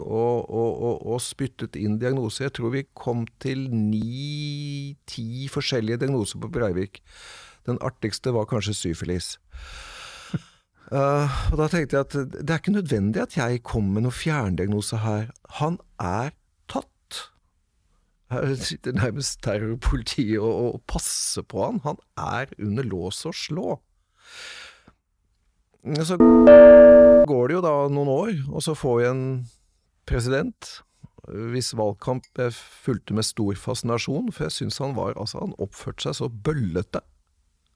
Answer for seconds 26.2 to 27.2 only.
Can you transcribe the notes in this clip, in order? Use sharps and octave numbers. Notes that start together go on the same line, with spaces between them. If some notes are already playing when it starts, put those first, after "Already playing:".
Already playing: B3 E4 A4
D5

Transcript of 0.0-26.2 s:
og, og, og, og spyttet inn diagnoser Jeg tror vi kom til ni-ti forskjellige diagnoser på Breivik. Den artigste var kanskje syfilis. Uh, og da tenkte jeg at det er ikke nødvendig at jeg kommer med noen fjerndiagnose her. Han er tatt. Her sitter nærmest terrorpolitiet og, og passer på han. Han er under lås og slå. Så